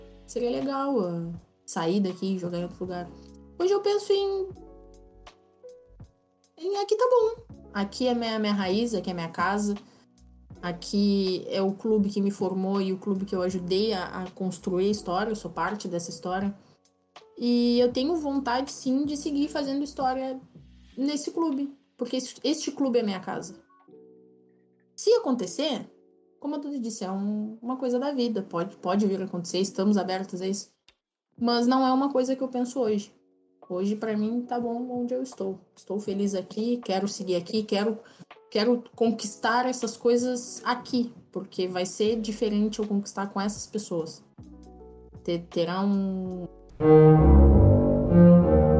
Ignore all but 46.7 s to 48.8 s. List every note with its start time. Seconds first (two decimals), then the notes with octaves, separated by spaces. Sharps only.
46.81 D#3
47.19 C#2
47.52 G1
48.08 F3
48.44 D#2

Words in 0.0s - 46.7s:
seria legal uh, sair daqui e jogar em outro lugar. Hoje eu penso em. em aqui tá bom. Aqui é minha, minha raiz, aqui é minha casa. Aqui é o clube que me formou e o clube que eu ajudei a, a construir a história, eu sou parte dessa história. E eu tenho vontade, sim, de seguir fazendo história nesse clube. Porque este clube é minha casa. Se acontecer, como eu te disse, é um, uma coisa da vida. Pode, pode vir a acontecer, estamos abertos a isso. Mas não é uma coisa que eu penso hoje. Hoje, para mim, tá bom onde eu estou. Estou feliz aqui, quero seguir aqui, quero, quero conquistar essas coisas aqui. Porque vai ser diferente eu conquistar com essas pessoas. Ter, terá um,